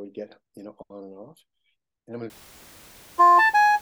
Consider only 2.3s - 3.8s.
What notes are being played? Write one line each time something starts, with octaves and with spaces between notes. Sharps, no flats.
F4
A5
G#5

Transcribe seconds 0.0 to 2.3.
would get you know on and off. And I was